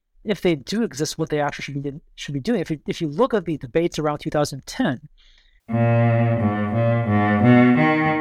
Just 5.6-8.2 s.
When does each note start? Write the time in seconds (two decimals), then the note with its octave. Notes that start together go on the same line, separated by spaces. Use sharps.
5.71 A#2
6.40 G#2
6.74 A#2
7.09 G#2
7.43 B2
7.78 D#3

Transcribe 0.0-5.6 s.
if they do exist, what they actually should be should be doing. If you, if you look at the debates around 2010,